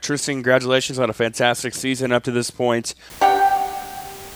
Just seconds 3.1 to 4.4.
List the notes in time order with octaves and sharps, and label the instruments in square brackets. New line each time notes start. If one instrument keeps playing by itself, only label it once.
[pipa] G4 F#5 G5